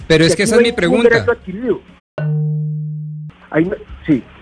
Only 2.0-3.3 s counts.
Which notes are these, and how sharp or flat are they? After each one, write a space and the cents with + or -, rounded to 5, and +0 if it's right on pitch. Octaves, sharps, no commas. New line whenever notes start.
D#3 -40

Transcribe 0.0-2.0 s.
Pero es que esa es mi pregunta.